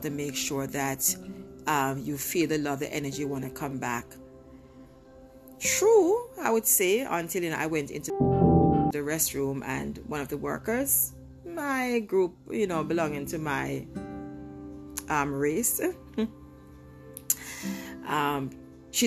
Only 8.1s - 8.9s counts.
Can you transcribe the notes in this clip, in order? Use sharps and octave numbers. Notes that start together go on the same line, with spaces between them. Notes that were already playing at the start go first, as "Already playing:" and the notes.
Already playing: G4
F1
E2 E3 A3
D2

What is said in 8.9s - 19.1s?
the restroom and one of the workers my group, you know, belonging to my um, race. um, she